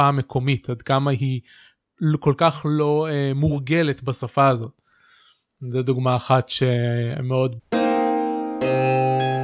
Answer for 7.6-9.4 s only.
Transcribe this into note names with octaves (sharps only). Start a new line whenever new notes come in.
A#3 C4 D#4
C3 D#5
G#5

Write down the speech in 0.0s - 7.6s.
המקומית עד כמה היא כל כך לא uh, מורגלת בשפה הזאת. זו דוגמה אחת שמאוד